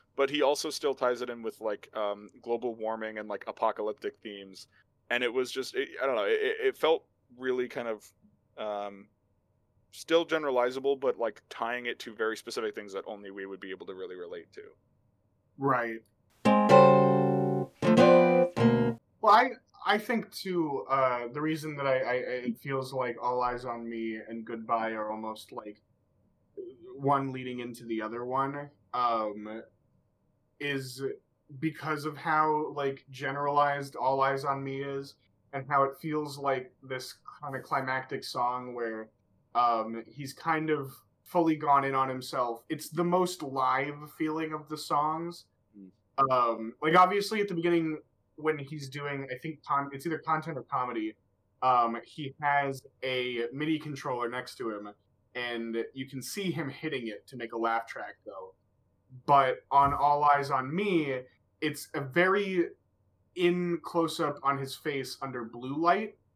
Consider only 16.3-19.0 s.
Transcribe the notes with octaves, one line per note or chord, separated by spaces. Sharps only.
G#3 C4
C#3 G3 F#4 A4 C5
D3 F3 A3
F3 B3 C4 B4 C5 D5
D2 B2 A#3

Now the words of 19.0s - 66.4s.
Well, I I think too. Uh, the reason that I, I it feels like all eyes on me and goodbye are almost like one leading into the other one. Um, is because of how like generalized all eyes on me is, and how it feels like this kind of climactic song where um, he's kind of fully gone in on himself. It's the most live feeling of the songs. Mm. Um, like obviously at the beginning when he's doing, I think con- it's either content or comedy. Um, he has a MIDI controller next to him, and you can see him hitting it to make a laugh track though. But on All Eyes on Me, it's a very in close up on his face under blue light,